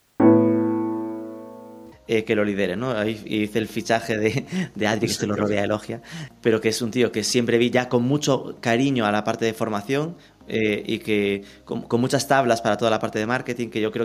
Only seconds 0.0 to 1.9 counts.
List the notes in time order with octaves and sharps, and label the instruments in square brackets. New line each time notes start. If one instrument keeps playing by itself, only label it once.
[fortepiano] A2 B3